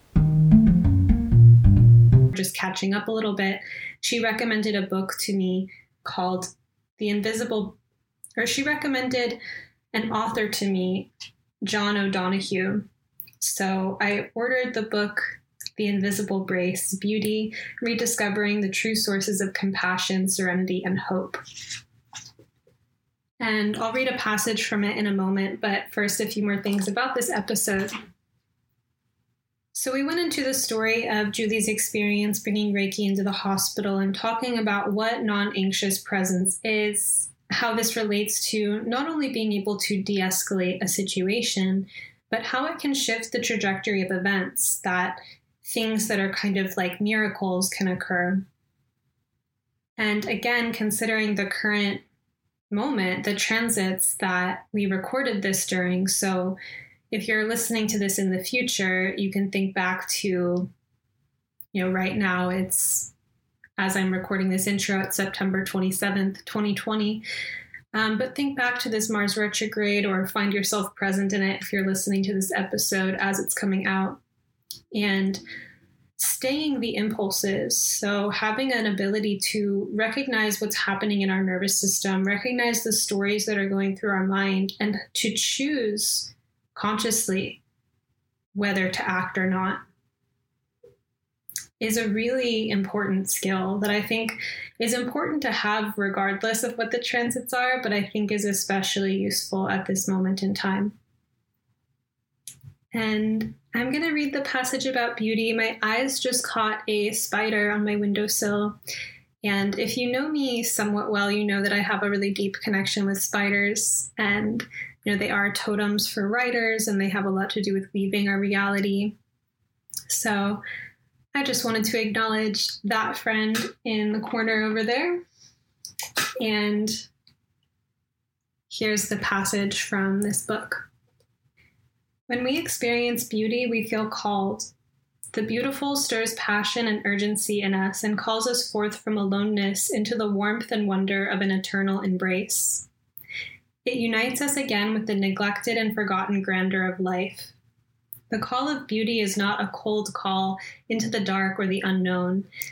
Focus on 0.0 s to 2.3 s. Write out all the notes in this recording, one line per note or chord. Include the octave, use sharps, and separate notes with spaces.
D#3
A3
F3
F#2
A#3
A#2
G2
A#2
C3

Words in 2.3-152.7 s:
just catching up a little bit, she recommended a book to me called The Invisible, or she recommended an author to me, John O'Donohue. So I ordered the book the Invisible Embrace, Beauty, Rediscovering the True Sources of Compassion, Serenity, and Hope. And I'll read a passage from it in a moment, but first, a few more things about this episode. So, we went into the story of Julie's experience bringing Reiki into the hospital and talking about what non anxious presence is, how this relates to not only being able to de escalate a situation, but how it can shift the trajectory of events that things that are kind of like miracles can occur. And again, considering the current moment, the transits that we recorded this during. So if you're listening to this in the future, you can think back to, you know, right now it's as I'm recording this intro at September 27th, 2020. Um, but think back to this Mars retrograde or find yourself present in it if you're listening to this episode as it's coming out. And staying the impulses. So, having an ability to recognize what's happening in our nervous system, recognize the stories that are going through our mind, and to choose consciously whether to act or not is a really important skill that I think is important to have regardless of what the transits are, but I think is especially useful at this moment in time. And I'm going to read the passage about beauty. My eyes just caught a spider on my windowsill. And if you know me somewhat well, you know that I have a really deep connection with spiders. And, you know, they are totems for writers and they have a lot to do with weaving our reality. So I just wanted to acknowledge that friend in the corner over there. And here's the passage from this book. When we experience beauty, we feel called. The beautiful stirs passion and urgency in us and calls us forth from aloneness into the warmth and wonder of an eternal embrace. It unites us again with the neglected and forgotten grandeur of life. The call of beauty is not a cold call into the dark or the unknown.